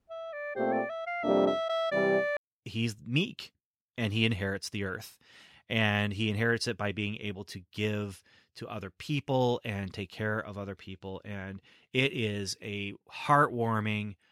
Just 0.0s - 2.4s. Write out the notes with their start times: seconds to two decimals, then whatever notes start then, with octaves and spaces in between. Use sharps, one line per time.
0.10 E5
0.33 D5
0.55 A#2 A3 C4 G4 C5
0.73 D5
0.89 E5
1.07 F5
1.23 F2 C3 G3 A#3 D4 E5
1.47 E5
1.69 E5
1.92 C3 E3 G3 D5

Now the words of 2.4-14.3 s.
he's meek and he inherits the earth. And he inherits it by being able to give to other people and take care of other people. And it is a heartwarming,